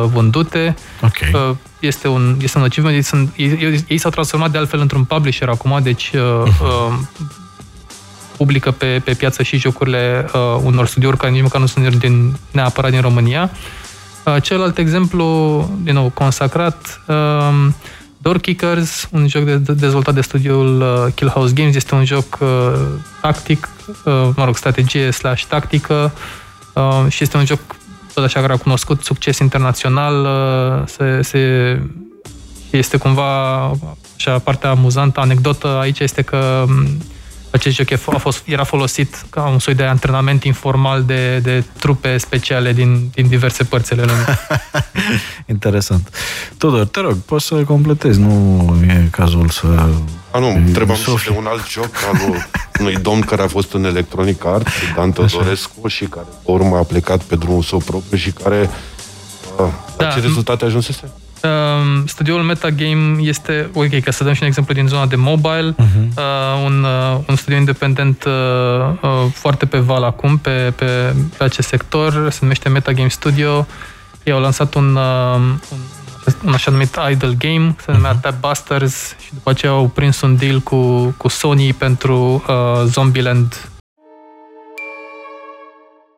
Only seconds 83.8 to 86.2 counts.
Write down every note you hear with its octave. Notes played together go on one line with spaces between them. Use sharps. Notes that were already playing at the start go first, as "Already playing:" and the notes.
D#4 A4
C#5 D7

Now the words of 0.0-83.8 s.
vândute. Okay. Uh, este, un, este un achievement. Ei, sunt, ei, ei s-au transformat de altfel într-un publisher acum, deci uh, uh, publică pe, pe piață și jocurile uh, unor studiouri care nici măcar nu sunt din, neapărat din România. Uh, celălalt exemplu, din nou, consacrat, uh, Door Kickers, un joc de, de, dezvoltat de studioul uh, Kill House Games, este un joc uh, tactic, uh, mă rog, strategie slash tactică uh, și este un joc tot așa care a cunoscut succes internațional, uh, se, se este cumva așa partea amuzantă, anecdotă. Aici este că acest joc a fost, era folosit ca un soi de antrenament informal de, de trupe speciale din, din diverse părți ale lumii. Interesant. Tudor, te rog, poți să completezi, nu e cazul să... A, nu, întrebam și de un alt joc al unui domn care a fost în Electronic Arts, Dan Teodorescu, și care pe urmă a plecat pe drumul său propriu și care... Uh, da. La ce rezultate ajunsese? Uh, studioul Metagame este, ok, ca să dăm și un exemplu din zona de mobile, uh-huh. uh, un, uh, un studio independent uh, uh, foarte pe val acum, pe, pe, pe acest sector, se numește Metagame Studio. Ei au lansat un, uh, un, un așa numit idle game, se numea uh-huh. Tap Busters și după aceea au prins un deal cu, cu Sony pentru uh, Zombieland.